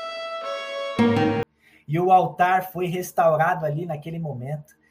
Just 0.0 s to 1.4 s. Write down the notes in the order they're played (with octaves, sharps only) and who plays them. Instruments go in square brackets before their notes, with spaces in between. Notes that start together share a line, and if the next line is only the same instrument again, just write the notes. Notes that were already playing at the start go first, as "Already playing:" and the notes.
Already playing: [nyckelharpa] E5
C#5
[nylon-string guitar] A#3 [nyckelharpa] A#4
[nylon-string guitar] D#3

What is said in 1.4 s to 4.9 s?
E o altar foi restaurado ali naquele momento.